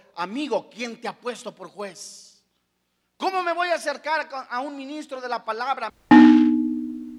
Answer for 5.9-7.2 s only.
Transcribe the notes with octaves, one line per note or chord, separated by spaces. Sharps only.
B3 D4 D#4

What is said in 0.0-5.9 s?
Amigo, ¿quién te ha puesto por juez? ¿Cómo me voy a acercar a un ministro de la palabra?